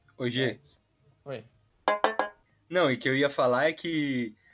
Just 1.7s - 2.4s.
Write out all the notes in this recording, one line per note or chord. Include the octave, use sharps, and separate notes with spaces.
G#3
A3
G#3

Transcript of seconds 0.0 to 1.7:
Ô, Gê. Oi.